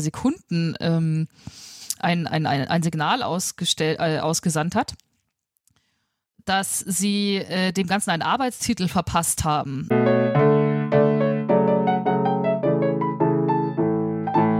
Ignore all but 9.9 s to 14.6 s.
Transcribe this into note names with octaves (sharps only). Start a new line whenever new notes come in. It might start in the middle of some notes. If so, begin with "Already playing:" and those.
Already playing: B2 A3
C#5
D3 A3
D3 A3 D5
C#5
C#3 F#3 A3 D5
D5
F#5
C#3 F#3 A3 F#5
G5
E5
C#3 E3 A3 D5
C#5
B5
C#3 E3 A3 A5
A5
A2 E3 A3
G5
A2 E3 A3 A5